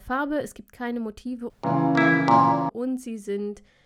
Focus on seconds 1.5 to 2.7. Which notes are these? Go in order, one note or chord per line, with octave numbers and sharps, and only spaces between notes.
A#2 C#3 E3
A#3 E4
A#2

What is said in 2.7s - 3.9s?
und sie sind